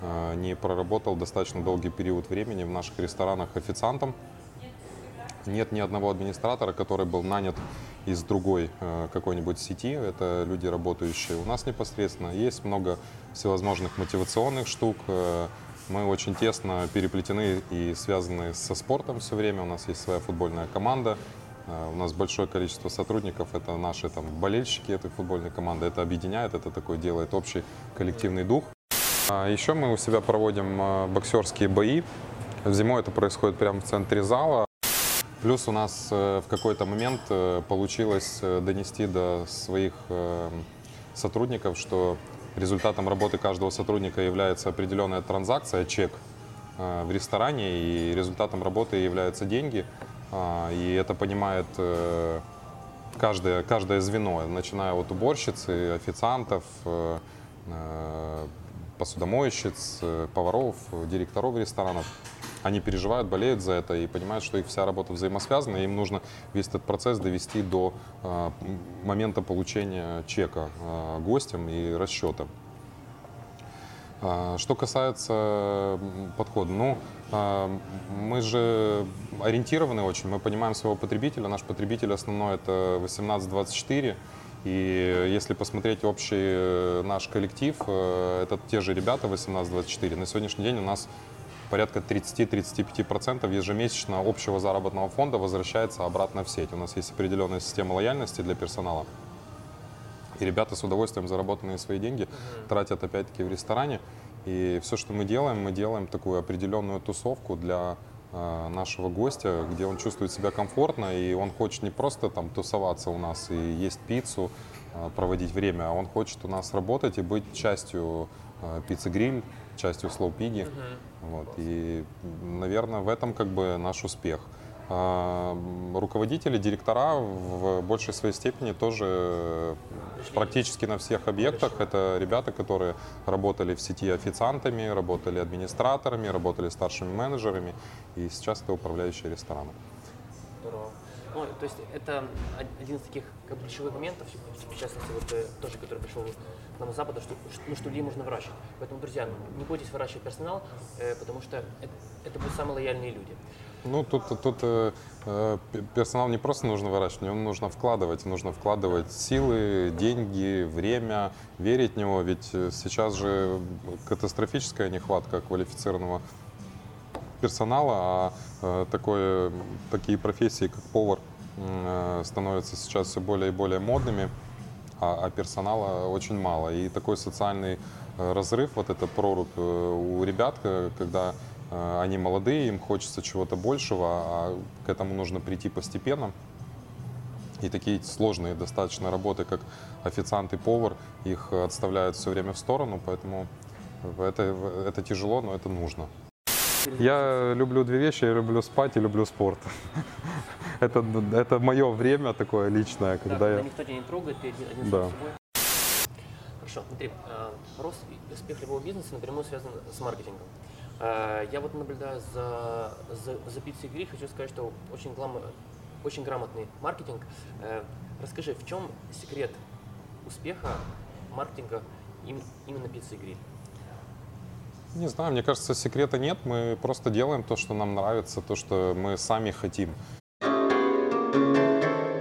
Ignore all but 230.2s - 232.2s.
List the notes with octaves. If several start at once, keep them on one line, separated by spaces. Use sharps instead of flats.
A3 C#4 D#4 F4 G4 D#5
B3 F4 F#4 G#4 C#5 G5
A#3
C#3 C#4 F4
E3 G5 A5 C6
D#3 A4 C5 C#5